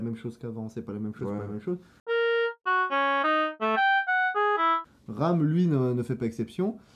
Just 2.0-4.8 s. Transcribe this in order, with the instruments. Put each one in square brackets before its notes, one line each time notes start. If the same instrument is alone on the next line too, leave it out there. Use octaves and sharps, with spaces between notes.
[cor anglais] A#4
F#4
C#4
D#4
A3
G5
F#5
G#4
E4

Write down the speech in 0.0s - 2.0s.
même chose qu'avant, c'est pas la même chose, Ouais. pas la même chose.